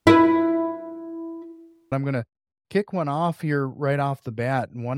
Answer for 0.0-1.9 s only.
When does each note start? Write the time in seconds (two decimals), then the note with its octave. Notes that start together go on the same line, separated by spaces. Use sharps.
0.07 E4 B4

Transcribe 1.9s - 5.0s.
I'm going to kick one off here right off the bat. And one